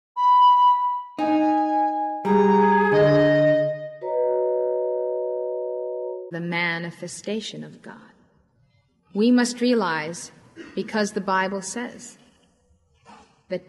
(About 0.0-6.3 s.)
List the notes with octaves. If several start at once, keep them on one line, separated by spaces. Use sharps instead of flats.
B5
D#4 G#5
G3 G#4 A#5
D3 D#5
F#4 B4 C#5 D#5 A#5